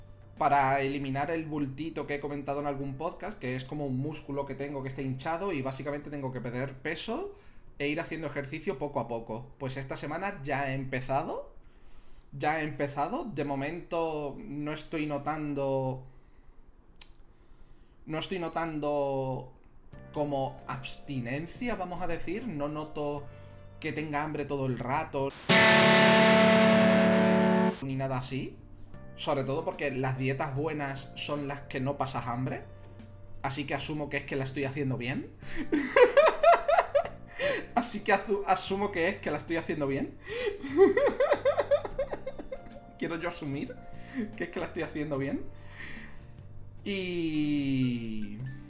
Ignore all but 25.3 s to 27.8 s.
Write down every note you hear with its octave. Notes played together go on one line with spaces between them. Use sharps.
F#3 A3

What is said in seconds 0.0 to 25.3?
Para eliminar el bultito que he comentado en algún podcast. Que es como un músculo que tengo que está hinchado. Y básicamente tengo que perder peso. E ir haciendo ejercicio poco a poco. Pues esta semana ya he empezado. Ya he empezado. De momento no estoy notando. No estoy notando como abstinencia, vamos a decir. No noto que tenga hambre todo el rato